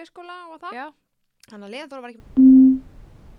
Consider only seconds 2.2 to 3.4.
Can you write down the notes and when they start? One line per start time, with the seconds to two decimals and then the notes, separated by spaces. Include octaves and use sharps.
2.38 C4